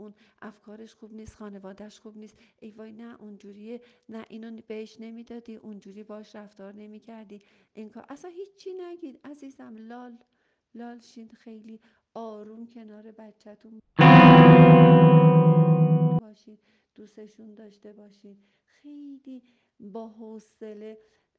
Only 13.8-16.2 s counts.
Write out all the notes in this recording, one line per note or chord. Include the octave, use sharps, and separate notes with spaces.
D#3 E3 F#3 B3 C4 F4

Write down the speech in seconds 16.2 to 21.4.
باشین دوستشون داشته باشین. خیلی با حوصله